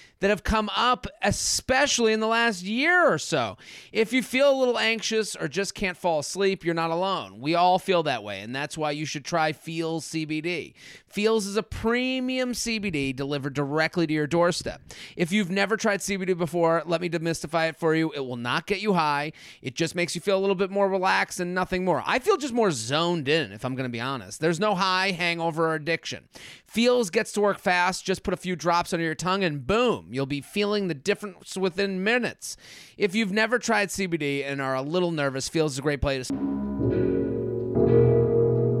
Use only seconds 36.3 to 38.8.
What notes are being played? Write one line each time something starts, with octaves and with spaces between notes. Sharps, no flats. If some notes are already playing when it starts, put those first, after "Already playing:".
Already playing: C#2 C#3
A#2 F#3 C#4 G#4
E2 B2 A#3 E4 G#4